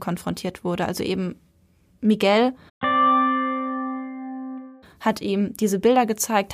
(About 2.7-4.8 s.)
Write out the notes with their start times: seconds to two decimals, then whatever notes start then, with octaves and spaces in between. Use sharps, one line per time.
2.83 C4 D5